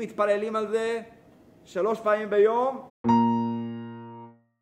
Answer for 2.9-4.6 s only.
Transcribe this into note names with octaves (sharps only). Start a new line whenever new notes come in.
A#2 A#5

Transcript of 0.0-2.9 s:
מתפללים על זה שלוש פעמים ביום,